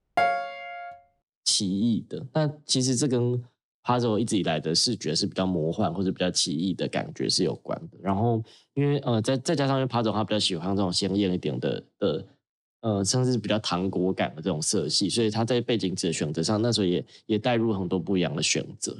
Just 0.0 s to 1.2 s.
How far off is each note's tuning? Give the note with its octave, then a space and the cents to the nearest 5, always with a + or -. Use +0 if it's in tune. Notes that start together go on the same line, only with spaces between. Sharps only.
C#5 +0 F5 +0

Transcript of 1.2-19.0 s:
奇异的。那其实这跟 Puzzle 一直以来的视觉是比较魔幻或者比较奇异的感觉是有关的。然后因为呃，再再加上因为哈佐他比较喜欢这种鲜艳一点的的呃，甚至比较糖果感的这种色系，所以他在背景纸的选择上，那时候也也带入很多不一样的选择。